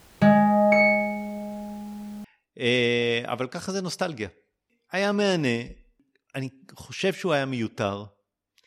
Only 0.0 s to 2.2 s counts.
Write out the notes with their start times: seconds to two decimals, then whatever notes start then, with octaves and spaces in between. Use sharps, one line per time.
0.21 G#3
0.72 C#7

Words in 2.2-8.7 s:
אה, אבל ככה זה נוסטלגיה. היה מהנה, אני חושב שהוא היה מיותר,